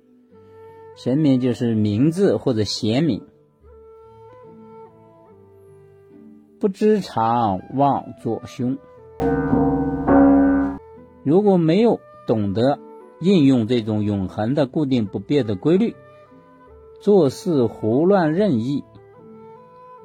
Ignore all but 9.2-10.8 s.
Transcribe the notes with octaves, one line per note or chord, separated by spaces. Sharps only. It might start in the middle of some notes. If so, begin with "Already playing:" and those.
Already playing: C#2 C3 D#3
C#2 C3 D#3
C#2 C#3 G3 C#4 G4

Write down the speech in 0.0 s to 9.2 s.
神明就是名字或者贤明。不知常，妄作凶。